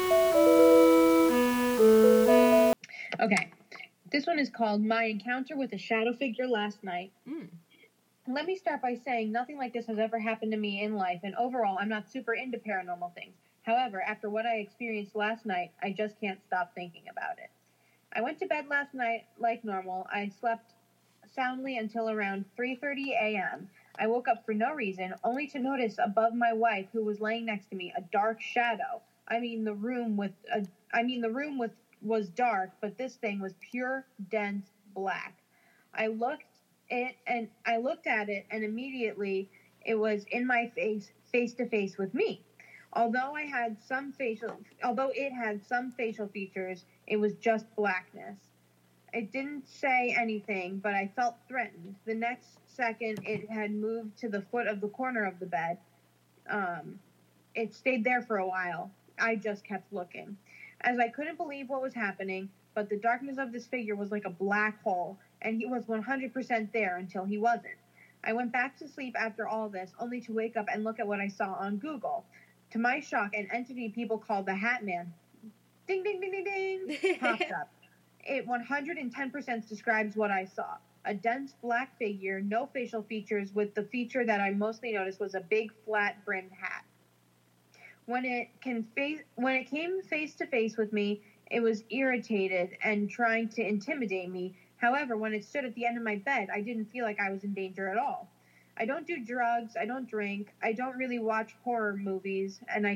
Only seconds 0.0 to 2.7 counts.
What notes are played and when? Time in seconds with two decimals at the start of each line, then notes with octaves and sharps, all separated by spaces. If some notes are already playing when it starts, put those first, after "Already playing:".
Already playing: F#4
0.11 E5
0.34 E4 D5
0.46 B4
0.59 B4
0.71 B4
1.32 B3
1.79 A3 A4
2.04 B4
2.28 B3 E5
2.52 E5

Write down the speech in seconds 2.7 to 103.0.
Okay. This one is called My Encounter with a Shadow Figure Last Night. Mm. Let me start by saying nothing like this has ever happened to me in life, and overall, I'm not super into paranormal things. However, after what I experienced last night, I just can't stop thinking about it. I went to bed last night like normal. I slept soundly until around 3:30 a.m. I woke up for no reason, only to notice above my wife, who was laying next to me, a dark shadow. I mean, the room with a, I mean, the room with was dark, but this thing was pure, dense black. I looked it and I looked at it, and immediately it was in my face, face to face with me. Although I had some facial, although it had some facial features, it was just blackness. It didn't say anything, but I felt threatened. The next second, it had moved to the foot of the corner of the bed. Um, it stayed there for a while. I just kept looking. As I couldn't believe what was happening, but the darkness of this figure was like a black hole, and he was 100% there until he wasn't. I went back to sleep after all this, only to wake up and look at what I saw on Google. To my shock, an entity people call the Hat Man, ding ding ding ding ding, popped up. It 110% describes what I saw. A dense black figure, no facial features, with the feature that I mostly noticed was a big flat brimmed hat. When it can face, when it came face to face with me, it was irritated and trying to intimidate me. However, when it stood at the end of my bed, I didn't feel like I was in danger at all. I don't do drugs, I don't drink, I don't really watch horror movies, and I